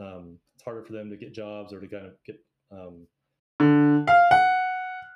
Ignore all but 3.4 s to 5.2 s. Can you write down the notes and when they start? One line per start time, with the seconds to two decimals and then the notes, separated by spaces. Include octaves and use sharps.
3.60 D3
4.07 F5
4.31 F#5